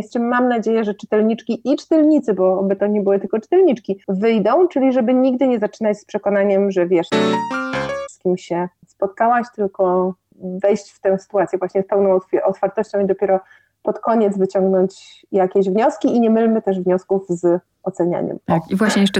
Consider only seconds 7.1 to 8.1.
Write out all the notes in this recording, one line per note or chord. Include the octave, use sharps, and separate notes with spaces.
C3 F#3 A3 D4 A4
A#5
C4 D6 F6
C#2 C5
C#5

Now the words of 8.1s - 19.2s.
z kim się spotkałaś, tylko wejść w tę sytuację właśnie z pełną otwartością i dopiero pod koniec wyciągnąć jakieś wnioski i nie mylmy też wniosków z ocenianiem. Tak, i właśnie jeszcze